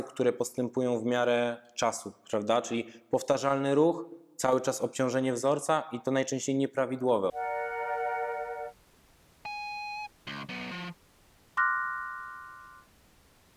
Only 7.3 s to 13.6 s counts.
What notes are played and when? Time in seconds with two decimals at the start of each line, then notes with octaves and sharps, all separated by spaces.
7.32 A#4 D5 F#5
9.45 G#5
10.27 C#2
10.49 F#3 B3
10.71 F3
11.57 C6 D6 F6 F#6 A#6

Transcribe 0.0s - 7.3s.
które postępują w miarę czasu, prawda? Czyli powtarzalny ruch, cały czas obciążenie wzorca i to najczęściej nieprawidłowe